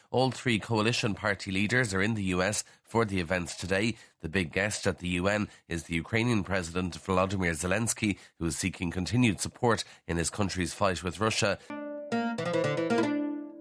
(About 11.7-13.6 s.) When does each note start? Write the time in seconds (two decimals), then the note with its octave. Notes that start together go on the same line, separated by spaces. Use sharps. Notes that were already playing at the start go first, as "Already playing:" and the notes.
Already playing: D4
12.12 A#3
12.38 E3
12.45 F3
12.53 E3
12.64 D3
12.77 E3
12.90 A#3
12.98 E4
13.03 D4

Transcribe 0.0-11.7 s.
All three coalition party leaders are in the US for the events today. The big guest at the UN is the Ukrainian President Volodymyr Zelensky, who is seeking continued support in his country's fight with Russia.